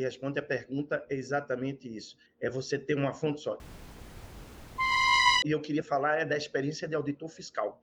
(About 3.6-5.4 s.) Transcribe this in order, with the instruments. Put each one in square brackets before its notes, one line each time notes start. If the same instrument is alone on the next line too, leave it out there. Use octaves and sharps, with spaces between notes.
[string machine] B5 [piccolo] C6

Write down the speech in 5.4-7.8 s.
E eu queria falar é da experiência de auditor fiscal.